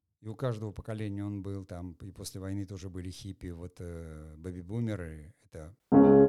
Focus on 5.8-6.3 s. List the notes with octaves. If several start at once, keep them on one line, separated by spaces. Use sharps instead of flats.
C#2 C#3 G#3 C#4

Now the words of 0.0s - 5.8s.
и у каждого поколения он был там, и после войны тоже были хиппи, вот э, бэби-бумеры, это